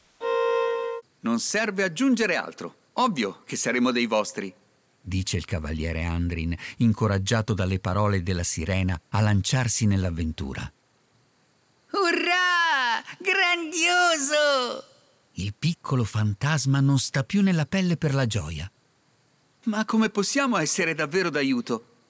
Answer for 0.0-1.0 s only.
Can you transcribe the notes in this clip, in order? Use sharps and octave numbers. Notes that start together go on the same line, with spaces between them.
A#4 C5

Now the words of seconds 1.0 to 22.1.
Non serve aggiungere altro. Ovvio che saremo dei vostri. Dice il cavaliere Andrin, incoraggiato dalle parole della sirena a lanciarsi nell'avventura. Grandioso! Il piccolo fantasma non sta più nella pelle per la gioia. Ma come possiamo essere davvero d'aiuto?